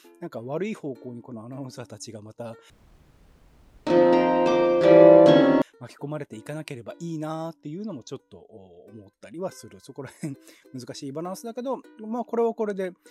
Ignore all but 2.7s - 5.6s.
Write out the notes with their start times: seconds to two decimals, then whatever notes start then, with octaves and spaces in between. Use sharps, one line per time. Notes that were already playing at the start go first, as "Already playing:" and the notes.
3.87 F3 C4 D#4
4.12 C5 G5 A#5
4.46 C5 D6
4.81 E3 F3 G3 D5
5.26 D#3 C4 C#4 C#6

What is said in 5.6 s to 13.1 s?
巻き込まれていかなければいいなっていうのもちょっと思ったりはする。そこら辺難しいバランスだけど、 まあこれはこれで